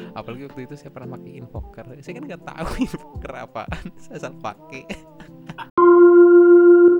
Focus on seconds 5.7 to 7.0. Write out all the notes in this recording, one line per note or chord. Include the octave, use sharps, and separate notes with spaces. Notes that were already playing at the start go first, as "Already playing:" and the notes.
F4